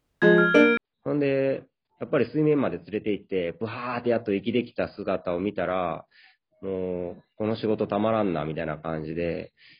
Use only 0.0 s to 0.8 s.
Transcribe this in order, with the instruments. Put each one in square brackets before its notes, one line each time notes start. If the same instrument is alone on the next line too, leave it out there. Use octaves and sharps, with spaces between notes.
[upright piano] F3 G#3 [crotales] G#6
[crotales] F6
[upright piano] A#3 D4 [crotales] D7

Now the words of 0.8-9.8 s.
ほんで、やっぱり水面まで連れて行って、ブワーってやっと息できた姿を見たら、もう、この仕事たまらんな、みたいな感じで、